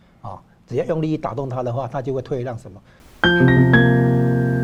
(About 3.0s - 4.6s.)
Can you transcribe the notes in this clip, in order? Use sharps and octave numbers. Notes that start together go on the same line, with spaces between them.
F3 G6
C3
A#6
C3
A#3 G#6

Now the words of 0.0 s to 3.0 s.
啊，只要用利益打动他的话，他就会退让什么，